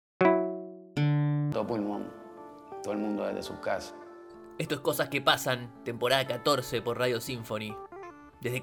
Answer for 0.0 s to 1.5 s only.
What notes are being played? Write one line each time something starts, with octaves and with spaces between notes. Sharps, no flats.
F#3 E4
D3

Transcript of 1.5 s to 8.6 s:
todo pulmón, todo el mundo desde sus casas. Esto es Cosas que Pasan, temporada 14 por Radio Symphony. Desde